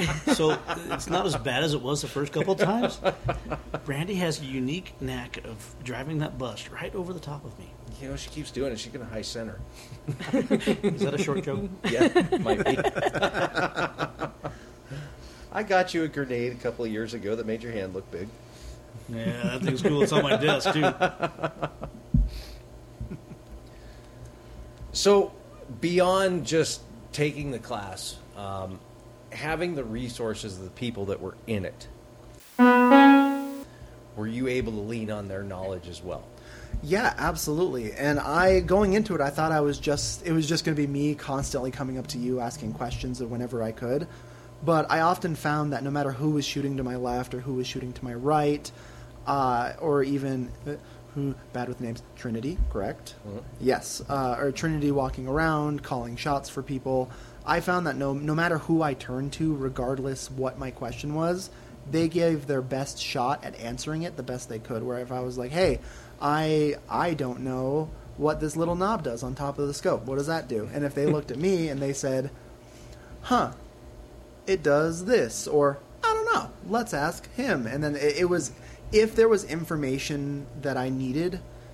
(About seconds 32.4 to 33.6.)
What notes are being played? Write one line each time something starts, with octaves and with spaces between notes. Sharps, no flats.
B3
C#4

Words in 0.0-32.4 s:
so it's not as bad as it was the first couple of times. Brandy has a unique knack of driving that bus right over the top of me. You know, she keeps doing it. She's gonna high center. Is that a short joke? Yeah, might be. I got you a grenade a couple of years ago that made your hand look big. Yeah, that thing's cool. It's on my desk too. So, beyond just taking the class, um, having the resources of the people that were in it,